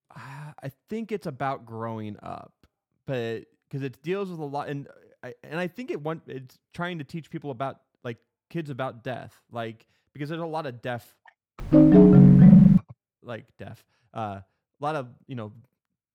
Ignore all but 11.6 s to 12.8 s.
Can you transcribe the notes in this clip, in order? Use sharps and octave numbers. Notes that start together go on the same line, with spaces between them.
D#3 C4 D#4 C5 D5
F#3 D4 G#4 E5
C#3 F#3 B3
D#3 F3 F#3 G#3